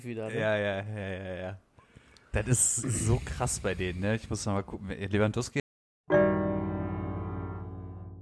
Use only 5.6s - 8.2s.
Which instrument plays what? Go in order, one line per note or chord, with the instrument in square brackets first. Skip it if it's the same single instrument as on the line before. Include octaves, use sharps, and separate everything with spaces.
[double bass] A1 F#2 [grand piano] D#3 G3 [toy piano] F#4 D5 E5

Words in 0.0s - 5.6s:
wieder, ne? Ja, ja, ja, ja, ja. Das ist so krass bei denen, ne? Ich muss noch mal gucken. Lewandowski